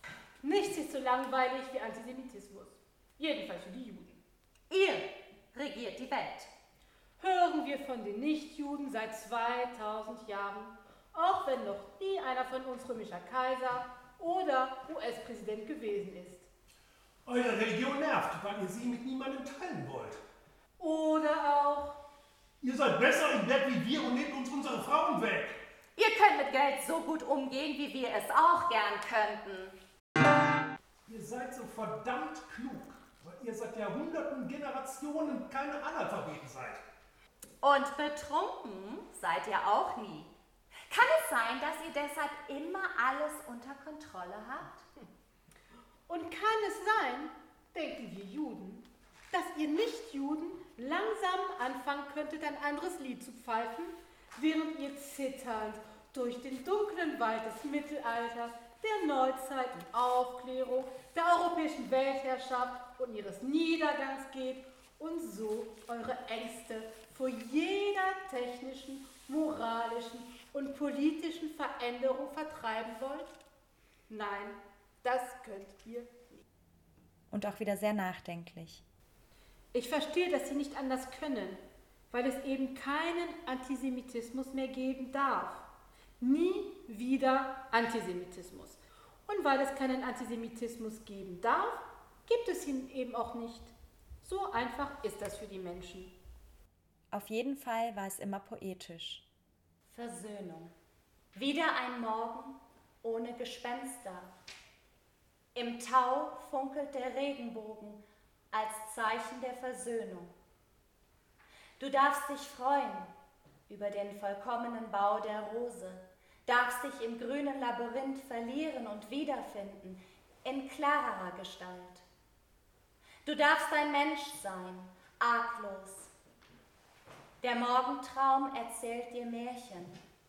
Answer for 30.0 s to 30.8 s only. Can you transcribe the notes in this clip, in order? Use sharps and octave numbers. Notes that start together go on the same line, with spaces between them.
C3 D#3 D4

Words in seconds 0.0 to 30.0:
Nichts ist so langweilig wie Antisemitismus. Jedenfalls für die Juden. Ihr regiert die Welt. hören wir von den Nichtjuden seit 2000 Jahren, auch wenn noch nie einer von uns römischer Kaiser oder US-Präsident gewesen ist. Eure Religion nervt, weil ihr sie mit niemandem teilen wollt. Oder auch, Ihr seid besser im Bett wie wir und nehmt uns unsere Frauen weg. Ihr könnt mit Geld so gut umgehen, wie wir es auch gern könnten.